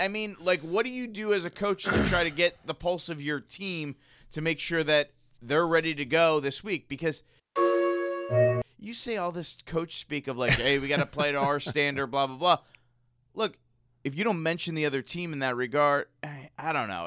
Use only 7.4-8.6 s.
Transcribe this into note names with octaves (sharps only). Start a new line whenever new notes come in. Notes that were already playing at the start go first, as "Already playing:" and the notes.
F4 A#4 C#5 C#6
A#2 F#4 D#5